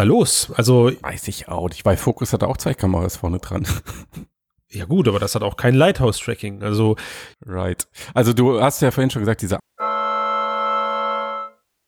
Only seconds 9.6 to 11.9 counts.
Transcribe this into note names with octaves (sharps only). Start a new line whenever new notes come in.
A3 B4 C#5 F5 C6 E6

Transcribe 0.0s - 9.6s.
da los? Also, Weiß ich auch nicht, weil Focus hat auch zwei Kameras vorne dran. Ja gut, aber das hat auch kein Lighthouse-Tracking. Also, Right. Also du hast ja vorhin schon gesagt, diese